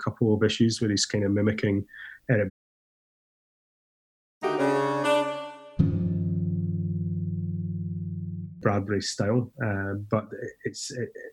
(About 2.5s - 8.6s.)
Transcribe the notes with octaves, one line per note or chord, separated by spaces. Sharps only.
D3 D#3 A3 D#4 F#4 G4
C#3 C#4 D4
D4
G2 D#3 F3 C#4